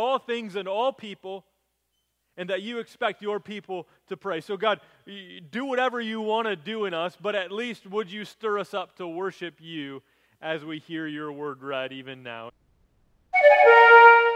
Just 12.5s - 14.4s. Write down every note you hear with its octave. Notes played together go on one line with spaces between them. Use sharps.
F#5
D5
G#5
F#5
A#4